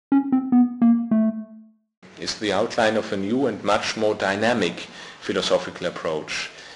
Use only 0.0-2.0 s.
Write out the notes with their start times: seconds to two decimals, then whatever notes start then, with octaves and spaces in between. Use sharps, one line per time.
0.12 C#4
0.32 C4
0.52 B3
0.82 A#3
1.11 A3